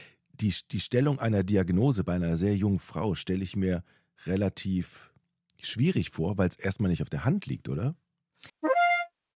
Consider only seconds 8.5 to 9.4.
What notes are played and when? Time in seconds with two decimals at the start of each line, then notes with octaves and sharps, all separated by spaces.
8.63 D#4
8.68 C5
8.74 F5